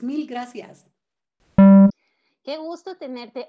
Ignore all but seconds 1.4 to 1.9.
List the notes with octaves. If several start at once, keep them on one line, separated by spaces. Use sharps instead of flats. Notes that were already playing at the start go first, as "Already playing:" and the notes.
G3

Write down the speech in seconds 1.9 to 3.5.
Qué gusto tenerte.